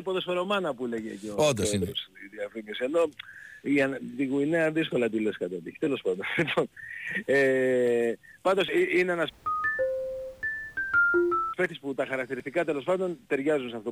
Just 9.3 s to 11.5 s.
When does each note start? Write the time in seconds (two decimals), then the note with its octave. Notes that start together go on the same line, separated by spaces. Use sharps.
9.46 D#6
9.64 A6
9.79 C5
10.43 A6
10.77 G6
10.94 F6
11.14 F4
11.31 E6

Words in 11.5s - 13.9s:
παίκτης που τα χαρακτηριστικά τέλος πάντων ταιριάζουν σε αυτό